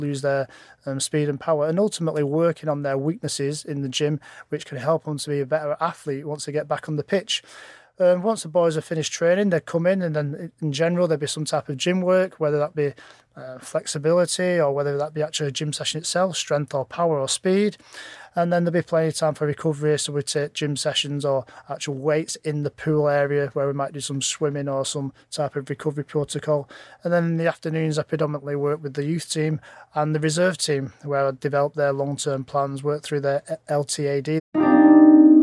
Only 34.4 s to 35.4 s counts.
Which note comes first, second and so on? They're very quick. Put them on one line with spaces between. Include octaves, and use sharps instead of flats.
D#4 F4 G4 D4 C4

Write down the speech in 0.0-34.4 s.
lose their um, speed and power, and ultimately working on their weaknesses in the gym, which can help them to be a better athlete once they get back on the pitch. Um, once the boys have finished training, they come in, and then in general there'll be some type of gym work, whether that be uh, flexibility or whether that be actually a gym session itself, strength or power or speed and then there'll be plenty of time for recovery. So we take gym sessions or actual weights in the pool area where we might do some swimming or some type of recovery protocol. And then in the afternoons, I predominantly work with the youth team and the reserve team where I develop their long term plans, work through their LTAD,